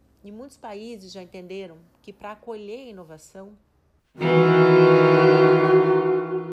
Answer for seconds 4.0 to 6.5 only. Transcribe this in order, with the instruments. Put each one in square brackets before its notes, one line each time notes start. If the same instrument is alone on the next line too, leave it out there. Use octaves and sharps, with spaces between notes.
[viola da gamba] D#3 E3 F4 [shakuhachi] F#4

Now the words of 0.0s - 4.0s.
E muitos países já entenderam que para acolher inovação